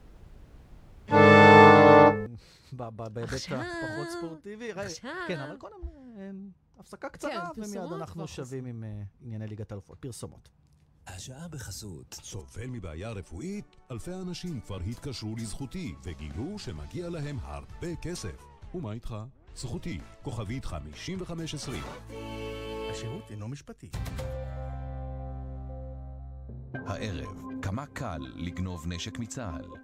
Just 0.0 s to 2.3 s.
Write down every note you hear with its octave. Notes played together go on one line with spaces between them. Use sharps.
G#2 D3 D#3 D4 A4